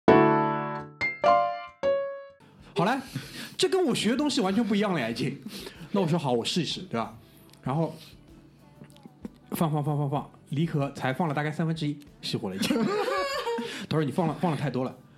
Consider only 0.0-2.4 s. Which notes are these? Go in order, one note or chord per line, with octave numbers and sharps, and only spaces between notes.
D3 A3 D4 E4 F#4 A4
C7
D5 F5 C6
C#5